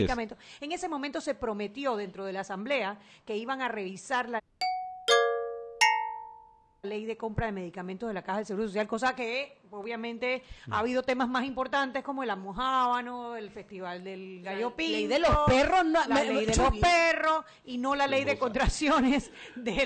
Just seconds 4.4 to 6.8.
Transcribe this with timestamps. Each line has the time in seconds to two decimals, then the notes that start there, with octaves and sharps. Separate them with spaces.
4.61 F#5
5.08 A#4 C#5 F5 D6 G#6
5.81 A5 A#5 A#6 C7 C#7